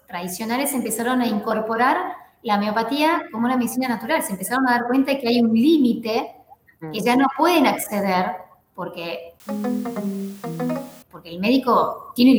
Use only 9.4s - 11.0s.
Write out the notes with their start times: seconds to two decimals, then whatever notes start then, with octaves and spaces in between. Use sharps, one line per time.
9.48 G#3 C#4
9.64 B3
9.86 A#3
9.96 G3 G#3
10.44 E3 A#3
10.60 B3
10.70 D#4
10.76 C#4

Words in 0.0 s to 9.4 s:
tradicionales empezaron a incorporar la homeopatía como una medicina natural. Se empezaron a dar cuenta de que hay un límite que ya no pueden acceder porque,